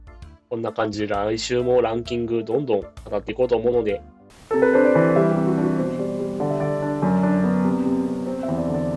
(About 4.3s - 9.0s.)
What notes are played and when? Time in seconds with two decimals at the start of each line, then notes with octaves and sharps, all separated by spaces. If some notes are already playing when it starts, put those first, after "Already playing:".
4.51 C3 A4
4.62 B4
4.74 D4 C5
4.85 D5
4.95 E3
5.16 G3 E5
5.31 G4
5.36 C3
5.46 F#4
5.58 D4 F#4
5.78 B2 C5
5.99 G3 D5
6.20 G3
6.40 D3 D5
6.50 E5
6.60 D3 D5
6.82 D4
7.02 F#2
7.23 D4
7.44 B3
7.64 C3
7.85 C3
8.06 C3
8.26 C4 C5
8.43 E5
8.48 E2
8.58 D5
8.68 D3
8.74 D5